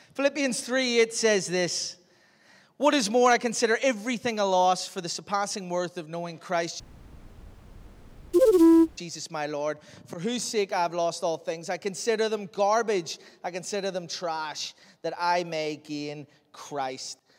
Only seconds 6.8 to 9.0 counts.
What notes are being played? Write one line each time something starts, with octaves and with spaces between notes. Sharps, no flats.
F4
C5
A4
F#4
E4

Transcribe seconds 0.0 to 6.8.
Philippians 3 8 says this. What is more, I consider everything a loss for the surpassing worth of knowing Christ